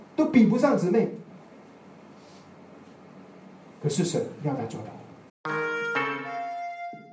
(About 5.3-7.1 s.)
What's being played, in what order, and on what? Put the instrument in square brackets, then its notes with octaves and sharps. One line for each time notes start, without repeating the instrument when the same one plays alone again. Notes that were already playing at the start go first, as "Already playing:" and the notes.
[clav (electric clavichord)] D#3 G#3 [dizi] A#4
[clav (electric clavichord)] C#3 C4 A4
[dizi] F5